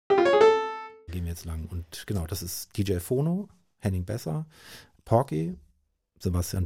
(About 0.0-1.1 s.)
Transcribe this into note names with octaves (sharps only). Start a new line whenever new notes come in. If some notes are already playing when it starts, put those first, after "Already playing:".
G4
F4
C#5
G#4
A4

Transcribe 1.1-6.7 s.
gehen wir jetzt lang. Und genau, das ist DJ Phono, Henning Besser, Porky, Sebastian